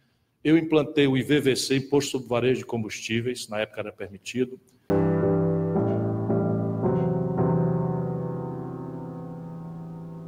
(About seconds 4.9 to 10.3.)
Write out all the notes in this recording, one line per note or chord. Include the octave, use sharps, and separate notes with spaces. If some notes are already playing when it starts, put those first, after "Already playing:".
Already playing: G2 E3 G3
G2 E3 G3
A1 A2 G3
A1 A2 G3
E2 C3 F#3 C4
E2 C3 F#3 C4